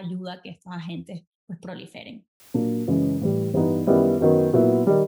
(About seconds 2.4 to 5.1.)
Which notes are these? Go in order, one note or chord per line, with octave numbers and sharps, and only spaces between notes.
A#2 F#3 A#3 D4
F#2 C#3 E3 G#3 C#4
A2 E3 G3
G2 E3 G3 B3 D#4
F#2 D#3 G3 B3 E4
F#2 D#3 F#3 B3
A#2 F#3 B3 E4
D#3 G3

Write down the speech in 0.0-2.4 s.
ayuda a que estos agentes pues proliferen